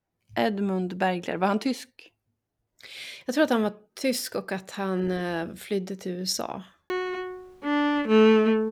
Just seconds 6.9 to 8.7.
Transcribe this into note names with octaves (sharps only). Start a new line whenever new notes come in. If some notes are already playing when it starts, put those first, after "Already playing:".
Already playing: F#4
D4
A3